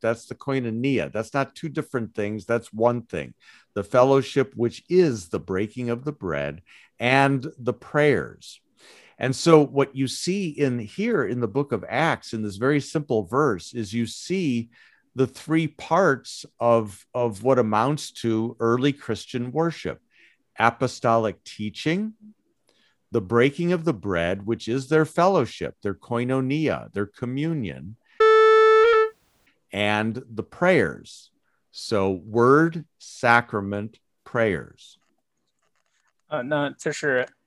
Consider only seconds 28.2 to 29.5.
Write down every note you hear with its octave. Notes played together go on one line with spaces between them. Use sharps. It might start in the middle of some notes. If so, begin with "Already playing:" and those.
Already playing: A4
A#4
A4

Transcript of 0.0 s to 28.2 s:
That's the koinonia. That's not two different things. That's one thing. The fellowship, which is the breaking of the bread and the prayers. And so, what you see in here in the book of Acts, in this very simple verse, is you see the three parts of, of what amounts to early Christian worship apostolic teaching, the breaking of the bread, which is their fellowship, their koinonia, their communion,